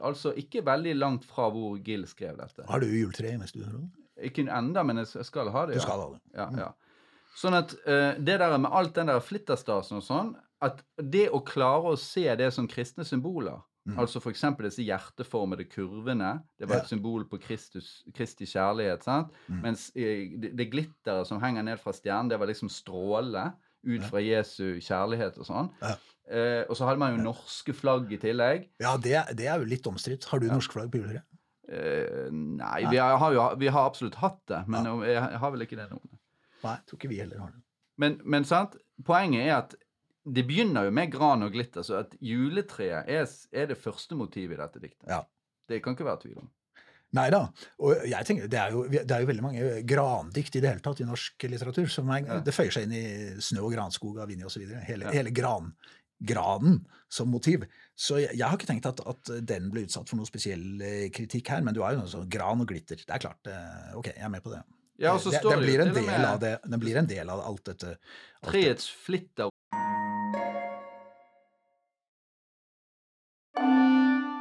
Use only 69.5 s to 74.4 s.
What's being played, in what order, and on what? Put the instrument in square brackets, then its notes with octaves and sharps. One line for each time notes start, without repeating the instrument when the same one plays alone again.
[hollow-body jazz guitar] G#2 [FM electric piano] A#5
[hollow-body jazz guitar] C#5 F5
[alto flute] C4 [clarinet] D4 [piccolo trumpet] D5 [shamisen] F#5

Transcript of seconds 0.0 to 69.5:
Altså ikke veldig langt fra hvor Gill skrev dette. Har du juletre i studio? Ikke enda, men jeg skal ha det. Ja. Du skal ha det. Ja, ja. Sånn at eh, det der med alt den der flitterstasen og sånn, at det å klare å se det som kristne symboler Mm. Altså f.eks. disse hjerteformede kurvene. Det var ja. et symbol på Kristus, Kristi kjærlighet. sant? Mm. Mens det, det glitteret som henger ned fra stjernen, det var liksom stråle ut fra Jesu kjærlighet og sånn. Ja. Eh, og så hadde man jo norske flagg i tillegg. Ja, det, det er jo litt omstridt. Har du ja. norsk flagg på juletreet? Eh, nei, vi har, jo, vi har, absolutt hatt det, men ja. jeg, har vel ikke det nå. Nei, jeg tror ikke vi heller har det. Men, men sant? poenget er at det begynner jo med gran og glitter, så at juletreet er, er, det første motivet i dette diktet. Ja. Det kan ikke være tvil om. Nei da. Og jeg tenker, det er, jo, det er jo veldig mange grandikt i det hele tatt i norsk litteratur. som er, ja. Det føyer seg inn i snø og granskog av Vinje osv. Hele, ja. hele gran, granen som motiv. Så jeg, jeg, har ikke tenkt at, at, den ble utsatt for noe spesiell eh, kritikk her, men du har jo noe sånn gran og glitter. Det er klart. Eh, ok, jeg er med på det. Ja, og så det, står det, det det, blir en del med- av det, den blir en del av alt dette. Alt Treets flitter